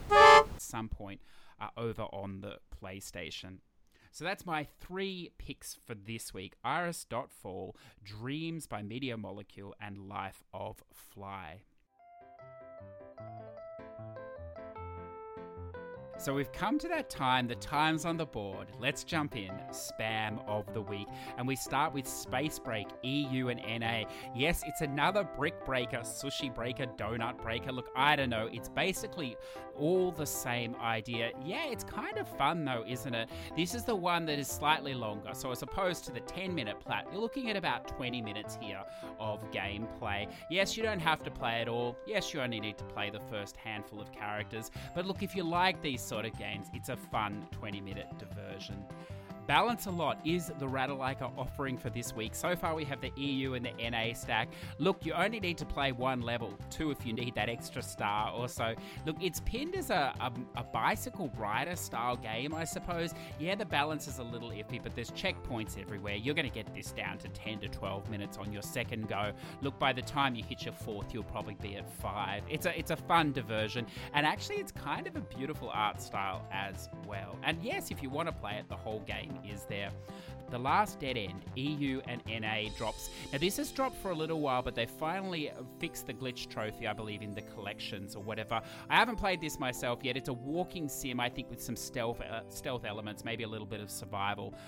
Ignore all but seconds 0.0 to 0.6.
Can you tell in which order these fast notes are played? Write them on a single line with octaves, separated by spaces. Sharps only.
G#4 D5 A4 C6